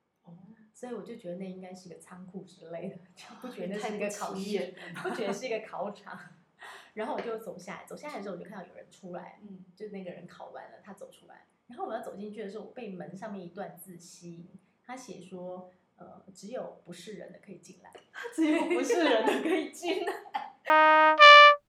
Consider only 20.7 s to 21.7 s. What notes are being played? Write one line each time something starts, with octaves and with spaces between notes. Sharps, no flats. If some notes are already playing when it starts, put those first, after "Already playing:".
Already playing: D#4
D5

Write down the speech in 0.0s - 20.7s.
哦，所以我就觉得那应该是一个仓库之类的，就不觉得那是一个考试，不，不觉得是一个考场。然后我就走下来，走下来的时候我就看到有人出来，嗯，就那个人考完了，他走出来。然后我要走进去的时候，我被门上面一段字吸引，他写说，呃，只有不是人的可以进来，只有不是人的可以进来，